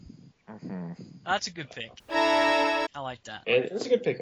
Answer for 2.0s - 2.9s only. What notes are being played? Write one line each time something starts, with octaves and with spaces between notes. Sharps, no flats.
D4 E4 A4 A#5 E6 G#6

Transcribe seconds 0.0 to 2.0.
Mhm. That's a good pick.